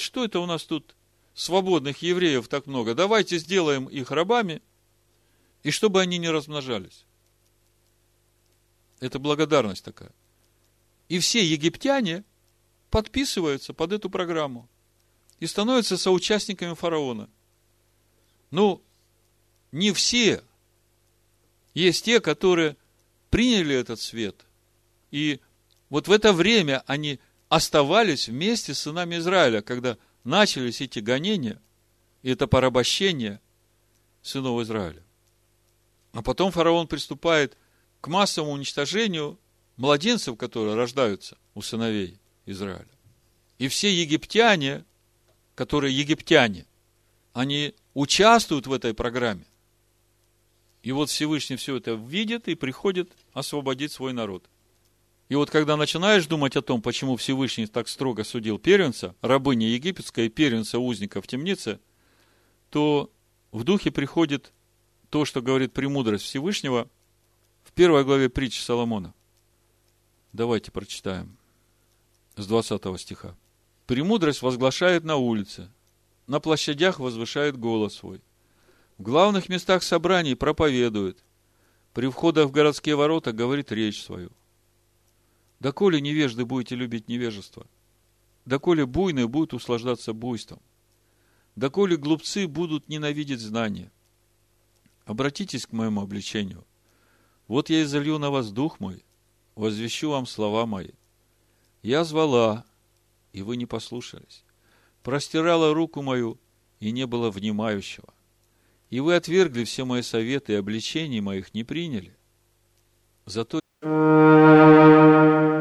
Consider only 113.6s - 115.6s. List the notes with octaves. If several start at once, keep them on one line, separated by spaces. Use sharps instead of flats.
D#3